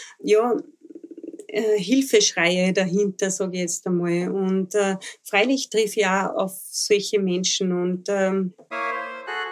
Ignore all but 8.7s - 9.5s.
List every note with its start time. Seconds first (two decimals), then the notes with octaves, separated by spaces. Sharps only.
8.71 A#3 E4 C#5 E5 F5 D#6
8.91 C5
9.27 F#4 G#4 A4 F#6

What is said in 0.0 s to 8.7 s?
ja, äh, Hilfeschreie dahinter, sage ich jetzt einmal. Und äh, freilich trifft ich auch auf solche Menschen und ähm,